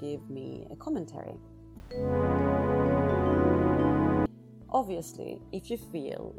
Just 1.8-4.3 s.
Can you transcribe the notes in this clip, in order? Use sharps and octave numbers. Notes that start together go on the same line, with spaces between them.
F2 C#3 G#3 B3 B4
C#5
C#5
F#4
D#4
F4
D#4
D#4